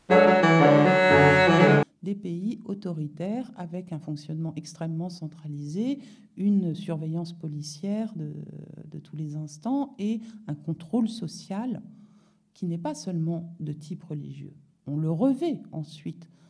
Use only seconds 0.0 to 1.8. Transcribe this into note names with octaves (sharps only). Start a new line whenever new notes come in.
F#3 G#3 D4 F#4 A4 C#5
F#3
E3
D3 G#3 D4 F#4 A4 C#5
F#3
F#2 D3 A3
E3
D3 F#3 A3
G#3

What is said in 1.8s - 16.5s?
des pays autoritaires avec un fonctionnement extrêmement centralisé, une surveillance policière de, tous les instants et un contrôle social qui n'est pas seulement de type religieux. On le revêt ensuite